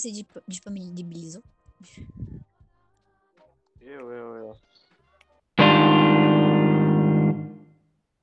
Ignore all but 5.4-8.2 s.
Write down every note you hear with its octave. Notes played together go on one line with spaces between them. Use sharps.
G#2 D#3 G3 D4 F4